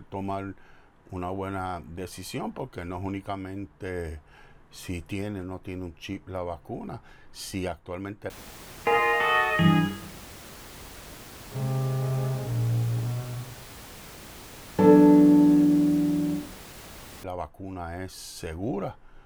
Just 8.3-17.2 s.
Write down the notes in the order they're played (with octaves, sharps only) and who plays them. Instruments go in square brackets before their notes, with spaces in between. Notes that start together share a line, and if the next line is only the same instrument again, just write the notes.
[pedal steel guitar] F4 [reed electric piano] A#4 G#5 [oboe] D#5
[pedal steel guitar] F#4 A4 [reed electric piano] D#6
[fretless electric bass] G2 E3 [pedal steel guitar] G#4
[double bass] C3 G#3
A#1
B2
[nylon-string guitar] E2 F#3 D4 A4 A5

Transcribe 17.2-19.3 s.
la vacuna es segura